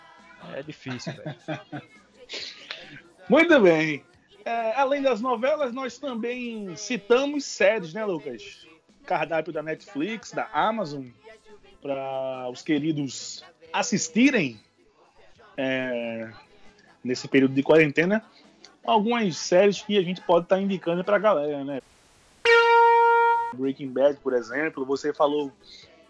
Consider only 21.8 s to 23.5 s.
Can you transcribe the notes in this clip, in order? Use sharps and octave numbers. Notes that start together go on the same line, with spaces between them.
A#4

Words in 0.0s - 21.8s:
É difícil, velho. Muito bem. É, além das novelas, nós também citamos séries, né, Lucas? Cardápio da Netflix, da Amazon, para os queridos assistirem é, nesse período de quarentena. Algumas séries que a gente pode estar tá indicando para a galera, né?